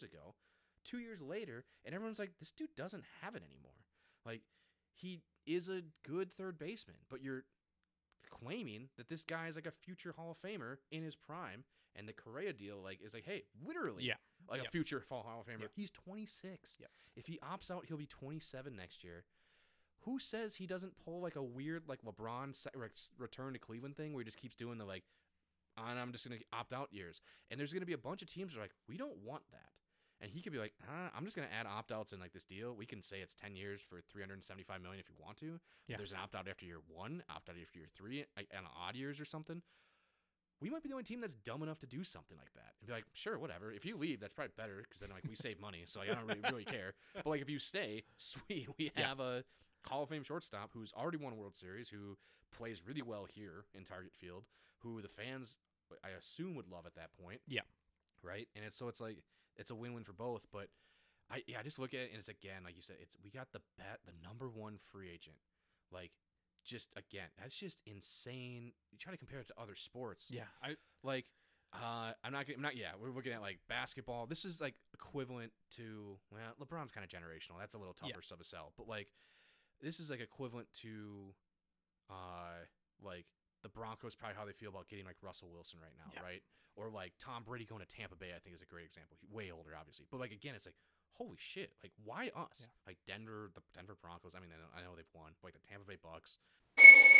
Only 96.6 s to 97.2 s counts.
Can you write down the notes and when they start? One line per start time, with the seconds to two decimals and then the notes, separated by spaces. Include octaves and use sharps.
96.79 C#7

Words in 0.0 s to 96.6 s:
ago. Two years later, and everyone's like, this dude doesn't have it anymore. Like, he is a good third baseman, but you're claiming that this guy is like a future Hall of Famer in his prime, and the Correa deal like is like, hey, literally, Yeah. like Yep. a future Hall of Famer. Yep. He's 26. Yep. If he opts out, he'll be 27 next year. Who says he doesn't pull like a weird like LeBron return to Cleveland thing where he just keeps doing the like, ah, and I'm just gonna opt out years, and there's gonna be a bunch of teams that are like, we don't want that. And he could be like, ah, I'm just gonna add opt outs in like this deal. We can say it's 10 years for 375 million if you want to. Yeah. There's an opt out after year one, opt out after year three, like, and odd years or something. We might be the only team that's dumb enough to do something like that and be like, sure, whatever. If you leave, that's probably better because then like we save money, so like, I don't really, really care. But like if you stay, sweet, we Yeah. have a Hall of Fame shortstop who's already won a World Series, who plays really well here in Target Field, who the fans I assume would love at that point yeah right? And it's so it's like it's a win-win for both. But I yeah, I just look at it and it's again like you said, it's we got the bet the number one free agent, like just again that's just insane. You try to compare it to other sports, yeah I like. Uh, I'm not. I'm not. Yeah, we're looking at like basketball. This is like equivalent to well, LeBron's kind of generational. That's a little tougher Yeah. sub. But like, this is like equivalent to, uh, like the Broncos probably how they feel about getting like Russell Wilson right now, Yeah. right? Or like Tom Brady going to Tampa Bay, I think is a great example. He's way older, obviously, but like again, it's like holy shit, like why us? Yeah. Like Denver, the Denver Broncos. I mean, I know- they've won, but like the Tampa Bay Bucks,